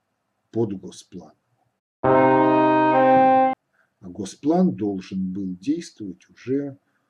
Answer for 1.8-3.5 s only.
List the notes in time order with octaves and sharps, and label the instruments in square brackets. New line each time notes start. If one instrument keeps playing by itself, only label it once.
[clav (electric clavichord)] C3 [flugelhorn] D#4
[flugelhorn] C4